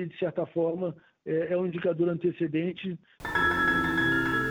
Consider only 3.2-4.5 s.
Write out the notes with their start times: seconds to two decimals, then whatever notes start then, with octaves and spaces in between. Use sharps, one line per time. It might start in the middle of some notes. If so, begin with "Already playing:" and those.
3.25 A6
3.35 F2 E6 G#6
3.51 E6 G#6
3.67 E3 E6 G#6
3.84 A6
3.98 C3 G#6
4.12 F6
4.25 E6 G#6
4.32 A3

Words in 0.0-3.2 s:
de certa forma, é, é, um indicador antecedente